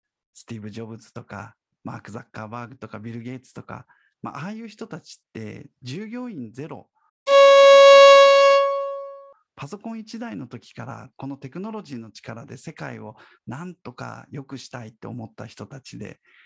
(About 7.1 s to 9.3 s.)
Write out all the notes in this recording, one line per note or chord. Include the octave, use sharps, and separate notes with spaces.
C#5